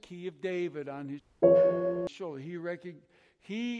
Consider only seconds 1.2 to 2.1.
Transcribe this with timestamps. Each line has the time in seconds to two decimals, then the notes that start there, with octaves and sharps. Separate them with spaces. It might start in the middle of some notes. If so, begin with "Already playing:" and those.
1.42 F3 C#5